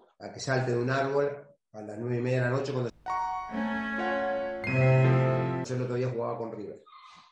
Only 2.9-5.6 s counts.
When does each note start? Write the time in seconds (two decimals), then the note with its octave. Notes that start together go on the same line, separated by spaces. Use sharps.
3.06 F#5 A#5 C#6
3.49 A3 C#4
3.98 F4 C#5 F#5
4.64 A2 C3 E5 C7 D#7
5.04 F3 C4 A4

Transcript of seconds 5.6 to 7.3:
yo el otro día jugaba con River.